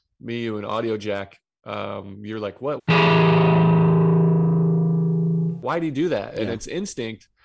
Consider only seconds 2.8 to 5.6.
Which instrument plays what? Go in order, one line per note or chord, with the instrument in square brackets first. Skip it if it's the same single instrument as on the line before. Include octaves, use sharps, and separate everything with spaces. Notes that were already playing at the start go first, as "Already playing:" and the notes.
[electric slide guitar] C#3 E3 G4 G#4